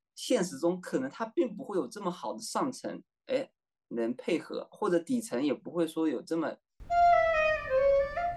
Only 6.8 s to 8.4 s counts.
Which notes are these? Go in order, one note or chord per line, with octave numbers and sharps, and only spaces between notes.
F5
E5
D#5
D5
C5
C#5
D5
F5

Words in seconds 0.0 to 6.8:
现实中可能它并不会有这么好的上层，哎，能配合，或者底层也不会说有这么